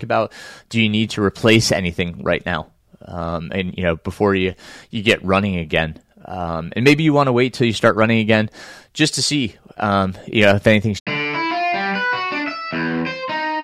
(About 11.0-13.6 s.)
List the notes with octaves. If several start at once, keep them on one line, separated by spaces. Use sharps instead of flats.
D3
E4
F4
G3
B4
F#4
D4
E5
E2
C5
D#4